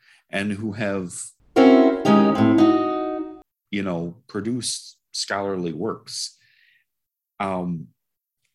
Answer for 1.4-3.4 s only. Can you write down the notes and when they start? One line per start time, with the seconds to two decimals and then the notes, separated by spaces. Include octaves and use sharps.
1.56 C4 C#4 E4 F#4 A#4 C5
2.05 D#3 G#3 C#4 D#4 G4
2.35 A2 C4
2.58 D#4 F#4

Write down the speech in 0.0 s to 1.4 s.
and who have,